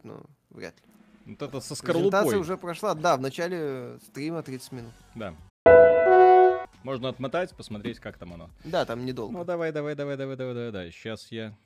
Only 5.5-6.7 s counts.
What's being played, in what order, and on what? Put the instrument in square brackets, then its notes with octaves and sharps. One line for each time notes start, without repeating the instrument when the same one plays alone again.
[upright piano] B4 E5
[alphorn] F#4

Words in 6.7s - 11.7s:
Можно отмотать, посмотреть, как там оно. Да, там недолго. Ну давай, давай, давай, давай, давай, давай, давай. Сейчас я,